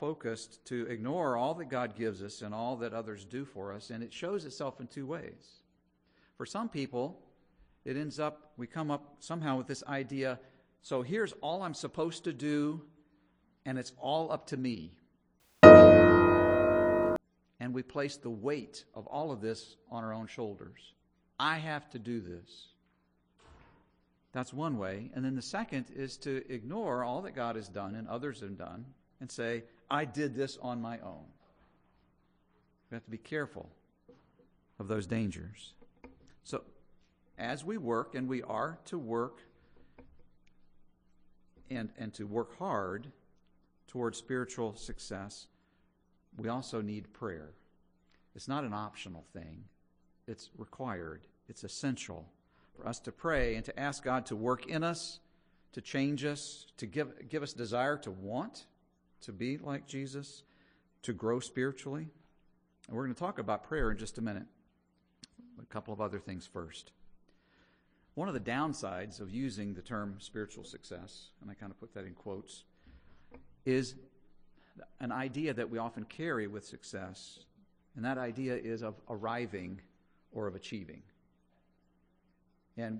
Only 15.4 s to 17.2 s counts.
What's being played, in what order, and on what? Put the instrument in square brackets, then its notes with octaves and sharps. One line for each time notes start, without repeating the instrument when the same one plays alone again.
[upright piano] G1 F2 F3 D#4 [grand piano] D#5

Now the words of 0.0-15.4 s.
focused to ignore all that God gives us and all that others do for us, and it shows itself in two ways. For some people, it ends up, we come up somehow with this idea so here's all I'm supposed to do, and it's all up to me.